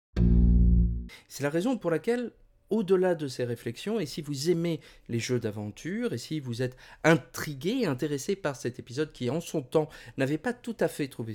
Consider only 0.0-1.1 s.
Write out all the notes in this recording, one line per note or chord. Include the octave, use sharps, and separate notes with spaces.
E1 A#1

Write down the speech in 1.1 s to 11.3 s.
C'est la raison pour laquelle au-delà de ces réflexions, et si vous aimez les jeux d'aventure, et si vous êtes intrigué, intéressé par cet épisode qui en son temps n'avait pas tout à fait trouvé